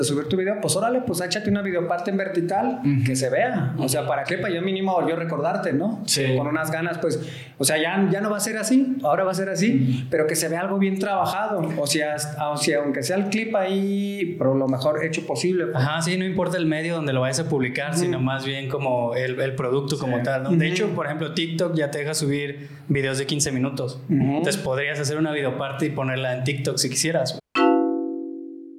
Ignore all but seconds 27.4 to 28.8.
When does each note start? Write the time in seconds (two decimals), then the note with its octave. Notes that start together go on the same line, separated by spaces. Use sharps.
27.55 C#4 E4 F#4 B4 F5 A5